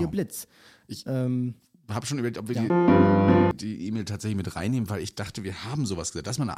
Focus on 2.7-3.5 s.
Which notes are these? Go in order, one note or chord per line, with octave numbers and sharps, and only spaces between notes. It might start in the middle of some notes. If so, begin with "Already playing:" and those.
Already playing: F3
G2
F3